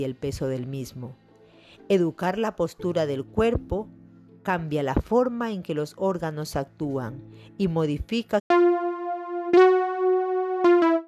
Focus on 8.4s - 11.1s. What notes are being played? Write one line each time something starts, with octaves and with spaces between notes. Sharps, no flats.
F4
F4
F#4
F4
E4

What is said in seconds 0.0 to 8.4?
el peso del mismo. Educar la postura del cuerpo cambia la forma en que los órganos actúan y modifica